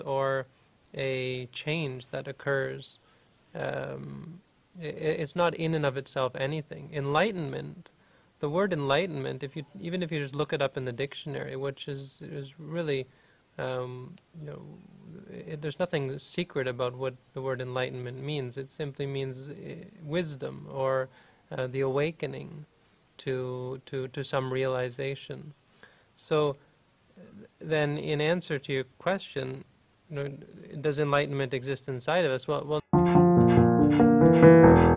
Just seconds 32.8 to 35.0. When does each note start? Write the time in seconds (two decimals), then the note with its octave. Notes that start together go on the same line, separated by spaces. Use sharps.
32.93 F3
33.15 F3
33.37 A#2
33.57 A#2
33.79 D3
33.99 A#3
34.21 E3
34.42 E3
34.63 E1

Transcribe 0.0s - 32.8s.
or a change that occurs. Um, it, it's not in and of itself anything. Enlightenment, the word enlightenment, if you even if you just look it up in the dictionary, which is is really, um, you know, it, there's nothing secret about what the word enlightenment means. It simply means uh, wisdom or uh, the awakening to to to some realization. So then in answer to your question, you know, does enlightenment exist inside of us? Well, well,